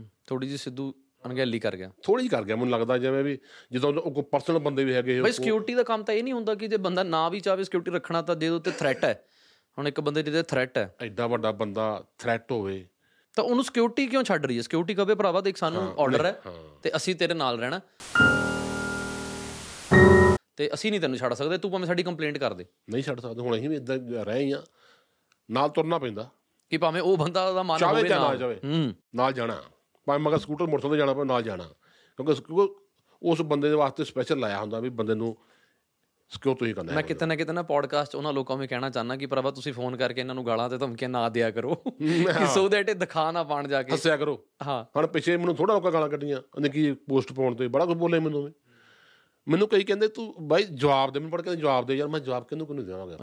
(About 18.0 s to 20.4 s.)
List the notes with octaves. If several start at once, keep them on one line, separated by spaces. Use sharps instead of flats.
D#1 F6
F1 G2 F#3 A#6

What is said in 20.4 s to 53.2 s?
ਤੇ ਅਸੀਂ ਨਹੀਂ ਤੈਨੂੰ ਛੱਡ ਸਕਦੇ ਤੂੰ ਭਾਵੇਂ ਸਾਡੀ ਕੰਪਲੇਂਟ ਕਰ ਦੇ। ਨਹੀਂ ਛੱਡ ਸਕਦੇ ਹੁਣ ਅਸੀਂ ਵੀ ਇਦਾਂ ਰਹੇ ਹੀ ਨਾਲ ਤੁਰਨਾ ਪੈਂਦਾ। ਕਿ ਭਾਵੇਂ ਉਹ ਬੰਦਾ ਦਾ ਮਨ ਹੋਵੇ ਨਾ ਜਾਵੇ। ਹੂੰ। ਨਾਲ ਜਾਣਾ। ਭਾਵੇਂ ਮਗਰ ਸਕੂਟਰ ਮੋਟਰਸਾਈਕਲ ਤੇ ਜਾਣਾ ਪਵੇ ਨਾਲ ਜਾਣਾ। ਕਿਉਂਕਿ ਉਸ ਬੰਦੇ ਦੇ ਵਾਸਤੇ ਸਪੈਸ਼ਲ ਲਾਇਆ ਹੁੰਦਾ ਵੀ ਬੰਦੇ ਨੂੰ ਸਿਕਿਉਰ ਤੁਸੀਂ ਕਰਨਾ ਮੈਂ ਕਿਤੇ ਨਾ ਕਿਤੇ ਨਾ ਪੋਡਕਾਸਟ ਉਹਨਾਂ ਲੋਕਾਂ ਨੂੰ ਕਹਿਣਾ ਚਾਹਨਾ ਕਿ ਭਰਾਵਾ ਤੁਸੀਂ ਫੋਨ ਕਰਕੇ ਇਹਨਾਂ ਨੂੰ ਗਾਲਾਂ ਤੇ ਧਮਕੀਆਂ ਨਾ ਦਿਆ ਕਰੋ। ਕਿ ਸੋ ਦੈਟ ਇਹ ਦਿਖਾ ਨਾ ਪਾਣ ਜਾ ਕੇ। ਹੱਸਿਆ ਕਰੋ। ਹਾਂ। ਹੁਣ ਪਿੱਛੇ ਮੈਨੂੰ ਥੋੜਾ ਲੋਕਾਂ ਗਾਲਾਂ ਕੱਢੀਆਂ ਉਹਨੇ ਕੀ ਪੋਸਟ ਪਾਉਣ ਤੇ ਬੜਾ ਕੁਝ ਬੋਲੇ ਮੈਨੂੰ ਮੈਨੂੰ ਕਈ ਕਹਿੰਦੇ ਤੂੰ ਬਾਈ ਜਵਾਬ ਦੇ ਮੈਨੂੰ ਪੜ ਕੇ ਜਵਾਬ ਦੇ ਯਾਰ ਮੈਂ ਜਵਾਬ ਕਿਹਨੂੰ ਕਿਹਨੂੰ ਦੇਵਾਂਗਾ?